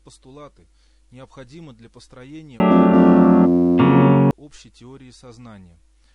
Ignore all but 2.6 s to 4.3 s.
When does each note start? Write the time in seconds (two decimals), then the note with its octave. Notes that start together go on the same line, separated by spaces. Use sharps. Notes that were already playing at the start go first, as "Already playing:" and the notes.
Already playing: F#3 A3 D4 G4 A#4
2.71 F2
2.93 F2
3.80 C#3 F#3 A#3